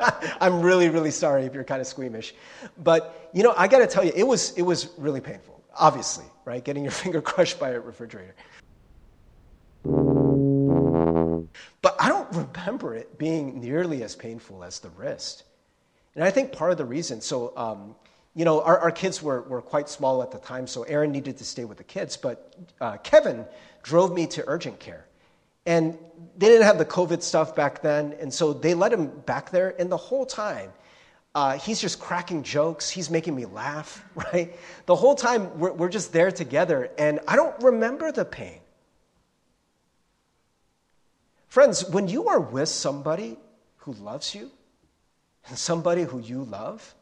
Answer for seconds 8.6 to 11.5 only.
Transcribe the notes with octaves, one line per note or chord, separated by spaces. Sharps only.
D#2 C#3
E2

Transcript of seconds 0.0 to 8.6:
I'm really, really sorry if you're kind of squeamish. But, you know, I got to tell you, it was, it was really painful, obviously, right? Getting your finger crushed by a refrigerator.